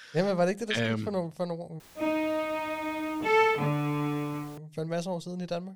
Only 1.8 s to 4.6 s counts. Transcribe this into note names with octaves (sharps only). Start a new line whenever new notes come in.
D#4
A4
D3